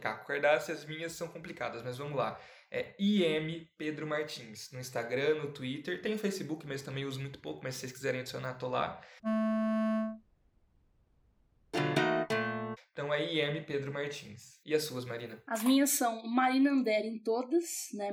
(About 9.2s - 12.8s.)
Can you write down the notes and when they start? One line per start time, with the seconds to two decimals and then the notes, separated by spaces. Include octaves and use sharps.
9.25 A3
11.73 B2 D3 F#3 F4 A4
11.96 E3 A3 A#3 D#4 F#4
12.30 A#2 A3